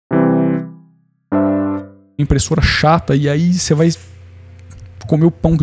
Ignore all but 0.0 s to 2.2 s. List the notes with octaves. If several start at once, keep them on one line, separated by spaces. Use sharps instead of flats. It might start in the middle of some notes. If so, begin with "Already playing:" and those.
C3 E3 G3 C4
G2 G3 D4 C5 E5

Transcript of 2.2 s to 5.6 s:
impressora chata e aí você vai comer o pão que